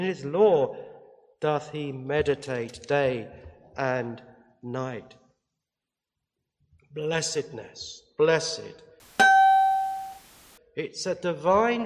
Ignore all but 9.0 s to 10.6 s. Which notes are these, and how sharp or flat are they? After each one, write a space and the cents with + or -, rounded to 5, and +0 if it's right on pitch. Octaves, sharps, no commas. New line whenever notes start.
G5 -25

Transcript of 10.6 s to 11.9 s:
It's a divine